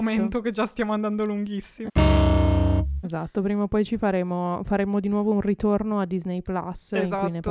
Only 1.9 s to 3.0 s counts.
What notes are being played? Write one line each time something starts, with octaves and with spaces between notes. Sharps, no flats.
C#2 F#2 D#4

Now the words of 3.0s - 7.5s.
Esatto, prima o poi ci faremo, faremo di nuovo un ritorno a Disney Plus Esatto,